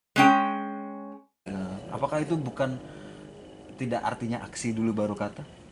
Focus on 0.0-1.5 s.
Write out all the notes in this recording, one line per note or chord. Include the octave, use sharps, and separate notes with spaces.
G#3 C#4 G5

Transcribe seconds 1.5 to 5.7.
Nah, apakah itu bukan tidak artinya aksi dulu baru kata